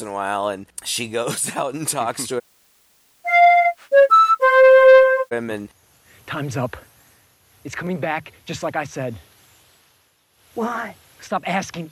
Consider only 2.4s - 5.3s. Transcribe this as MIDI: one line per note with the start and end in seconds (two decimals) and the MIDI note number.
3.25 3.67 77
3.93 4.04 73
4.10 4.32 88
4.40 5.21 72